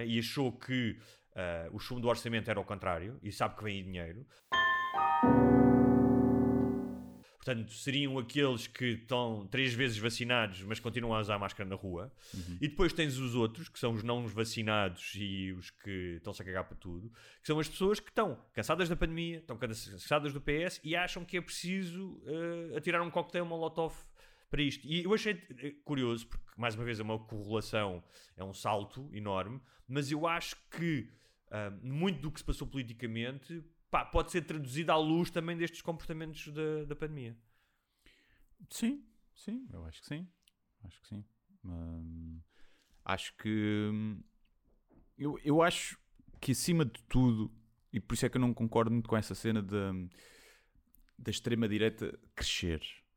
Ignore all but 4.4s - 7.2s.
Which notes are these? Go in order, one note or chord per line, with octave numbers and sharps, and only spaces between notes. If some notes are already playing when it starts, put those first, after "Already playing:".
C6 A6 G7
G5 A#5 D#6
D#1 C#3 B3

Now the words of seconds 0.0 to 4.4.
E achou que ah, o chumbo do orçamento era ao contrário e sabe que vem aí dinheiro.